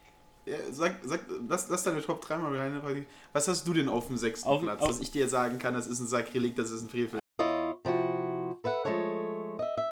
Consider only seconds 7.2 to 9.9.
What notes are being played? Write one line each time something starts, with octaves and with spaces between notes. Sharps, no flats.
E2 E4 F4 C#5 D#5
C3 F3 E4 F#4
A4 B4 E5 F#5
F3 G#3 A3 A4 C#5
D#5 E5
E5